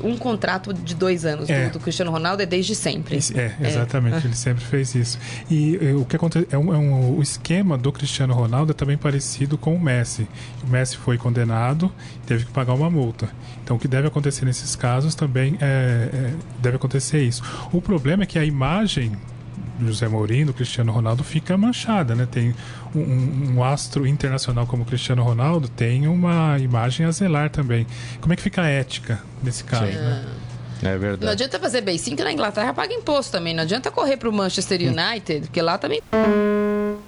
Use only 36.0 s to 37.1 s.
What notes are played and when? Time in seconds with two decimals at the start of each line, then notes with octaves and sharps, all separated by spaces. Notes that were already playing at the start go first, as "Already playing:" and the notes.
36.13 A3
36.23 G#3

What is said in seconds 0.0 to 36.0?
um contrato de dois anos. É. Do, do, Cristiano Ronaldo é desde sempre. É, exatamente. Ele sempre fez fez isso. E, e o que acontece é, um, é um, o esquema do Cristiano Ronaldo é também parecido com o Messi. O Messi foi condenado, teve que pagar uma multa. Então, o que deve acontecer nesses casos também é, é deve acontecer isso. O problema é que a imagem do José Mourinho, do Cristiano Ronaldo, fica manchada, né? Tem um, um, astro internacional como o Cristiano Ronaldo, tem uma imagem a zelar também. Como é que fica a ética nesse caso, Sim. né? É verdade. Não adianta fazer beicinho que na Inglaterra paga imposto também. Não adianta correr para o Manchester. United, porque lá também